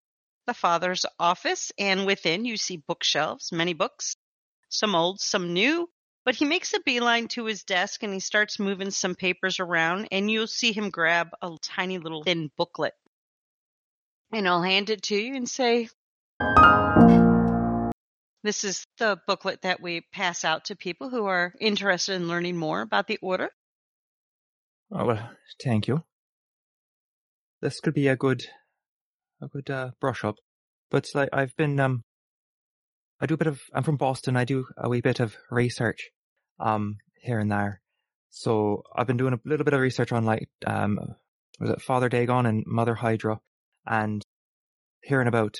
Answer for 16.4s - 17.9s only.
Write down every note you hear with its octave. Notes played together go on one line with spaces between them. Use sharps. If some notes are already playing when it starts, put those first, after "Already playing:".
Already playing: G6 G#6
D#6
F6
A#1 A#2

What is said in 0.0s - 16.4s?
the father's office, and within you see bookshelves, many books, some old, some new. But he makes a beeline to his desk and he starts moving some papers around, and you'll see him grab a tiny little thin booklet. And I'll hand it to you and say,